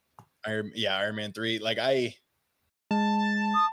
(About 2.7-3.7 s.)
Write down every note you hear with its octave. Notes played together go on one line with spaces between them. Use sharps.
G#3 A5
D#6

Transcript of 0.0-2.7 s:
Iron yeah, Iron Man 3. Like I